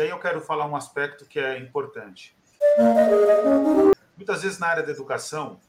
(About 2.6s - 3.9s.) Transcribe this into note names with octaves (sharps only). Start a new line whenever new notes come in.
D5
A#3
D#5
G#4
D#5
C#4
D#4
G4